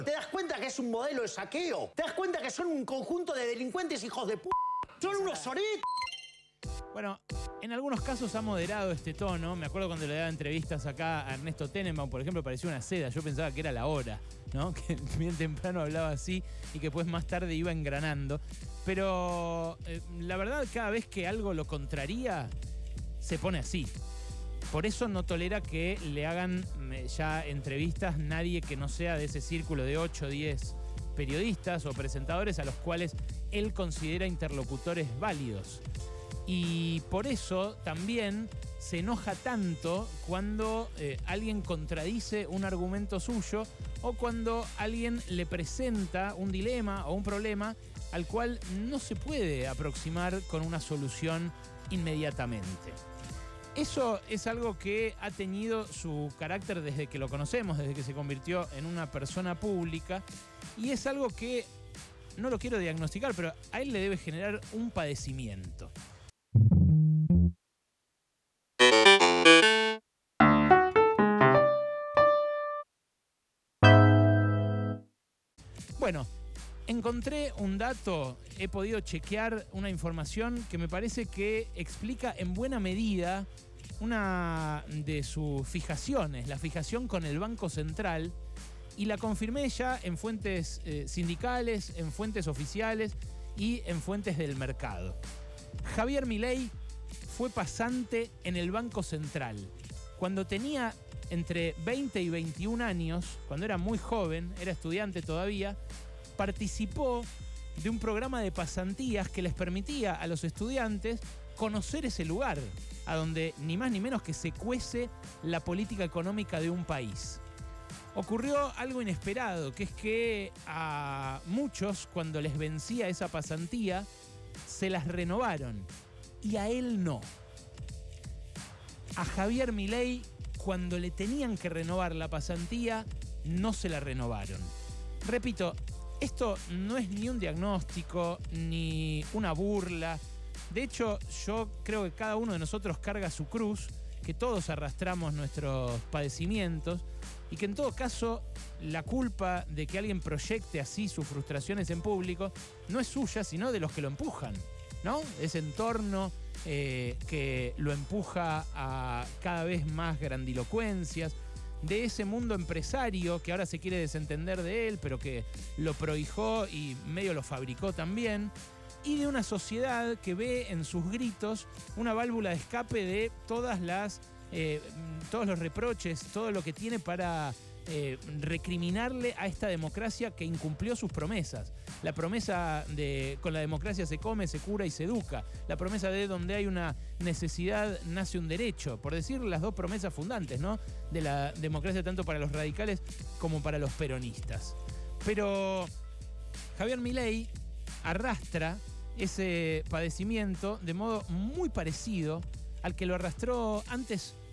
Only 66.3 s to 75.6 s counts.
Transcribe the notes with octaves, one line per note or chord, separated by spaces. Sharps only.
G#2 B2
F2 C#3 E3 F#3
D#3
E2 F3
B2
A2
G3
F2
E3
A3
D2
F#4
A4
G#3
C3
D5
D5
G#2 B3 E5 G6